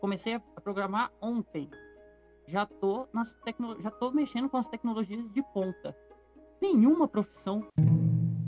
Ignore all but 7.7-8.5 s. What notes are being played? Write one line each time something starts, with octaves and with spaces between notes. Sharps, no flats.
A#2 D#3 E3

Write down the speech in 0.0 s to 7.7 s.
comecei a programar ontem. Já tô, nas tecno... já tô mexendo com as tecnologias de ponta. Nenhuma profissão